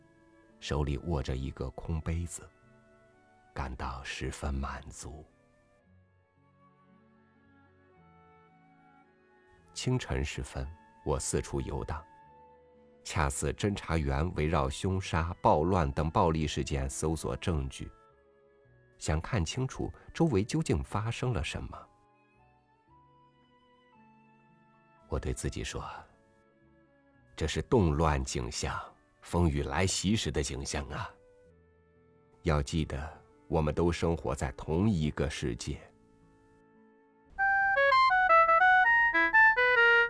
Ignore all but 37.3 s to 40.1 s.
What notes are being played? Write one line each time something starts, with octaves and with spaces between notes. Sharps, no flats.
G5
C#5
C6
F#5
E5
E5
F#5
A#5
E4
A5
B4
A#4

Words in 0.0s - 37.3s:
手里握着一个空杯子，感到十分满足。清晨时分，我四处游荡，恰似侦查员围绕凶杀、暴乱等暴力事件搜索证据，想看清楚周围究竟发生了什么。我对自己说：“这是动乱景象，风雨来袭时的景象啊！要记得，我们都生活在同一个世界。”